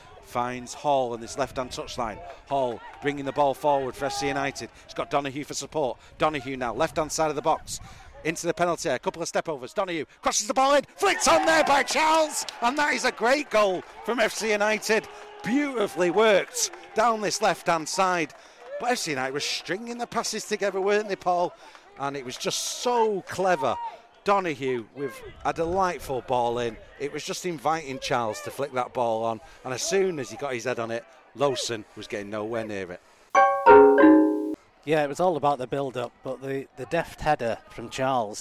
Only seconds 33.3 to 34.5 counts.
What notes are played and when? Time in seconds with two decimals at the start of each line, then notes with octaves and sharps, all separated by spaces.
33.35 C#5 G5 G#5 C#6
33.66 C#4 G4 G#4 B4 C5 A#5
33.98 D#4 F#4 C#5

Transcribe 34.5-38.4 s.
Yeah, it was all about the build up, but the, the deft header from Charles,